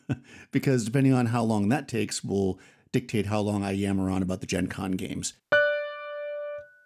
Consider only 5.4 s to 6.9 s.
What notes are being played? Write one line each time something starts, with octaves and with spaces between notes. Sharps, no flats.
D5 F#6